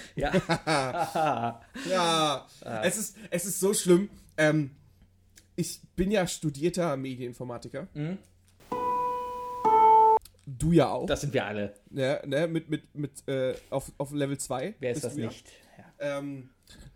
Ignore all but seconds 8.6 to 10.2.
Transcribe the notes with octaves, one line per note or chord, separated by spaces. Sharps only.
B4
A4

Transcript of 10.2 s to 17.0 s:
Du ja auch. Das sind wir alle. ne, ne, mit, mit, mit, äh, auf, auf Level 2. Wer ist das ja. nicht? Ja. Ähm,